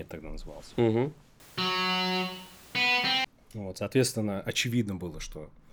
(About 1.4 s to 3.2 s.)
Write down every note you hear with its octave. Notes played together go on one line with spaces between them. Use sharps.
F#3
B3
C4